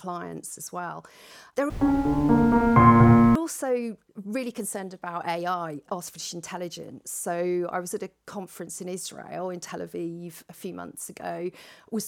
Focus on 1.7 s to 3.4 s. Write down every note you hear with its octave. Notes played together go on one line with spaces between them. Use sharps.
C#4
D3
A#3
A#3
A#2 C6
A#2